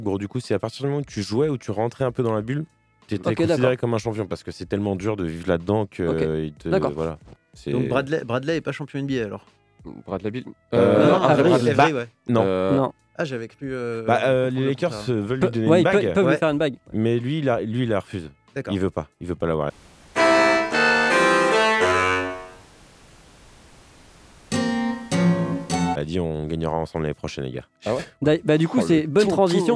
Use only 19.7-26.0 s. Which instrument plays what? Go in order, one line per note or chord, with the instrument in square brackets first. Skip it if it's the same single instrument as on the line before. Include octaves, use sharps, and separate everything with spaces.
[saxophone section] G#2 C3 A3 E4
D#2 A#3 D#4 A4 C5 F#5
E3 F3 G3 C4
A3
F#2
[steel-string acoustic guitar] A#3 C4 A#4
E2 A2 F3 C#4
F2 A4 F#5 A5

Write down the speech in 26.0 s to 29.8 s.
Il a dit on gagnera ensemble l'année prochaine, les gars. Da- Bah, du coup, Oh, c'est bonne tout, transition.